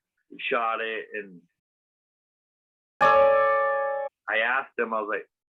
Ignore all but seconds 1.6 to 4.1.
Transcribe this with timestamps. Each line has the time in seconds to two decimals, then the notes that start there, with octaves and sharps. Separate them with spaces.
3.01 A4 C#5 D5 G#5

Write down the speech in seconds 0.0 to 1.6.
We shot it, and